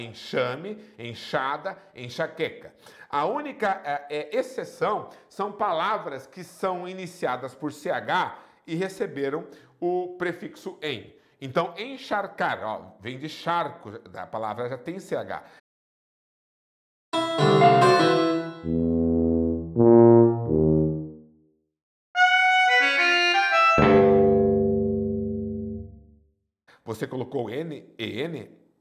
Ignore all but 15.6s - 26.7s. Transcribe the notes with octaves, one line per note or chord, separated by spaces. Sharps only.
E4
C2 D3
C3 G3 F5
F#4 C5 D5
E3 E4
E2
A#2
D#2
F#5
B4
C#4
F4
G5
E5
D2 G2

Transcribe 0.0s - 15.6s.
Enxame, enxada, enxaqueca. A única é, é, exceção são palavras que são iniciadas por CH e receberam o prefixo em. Então, encharcar, ó, vem de charco, a palavra já tem CH.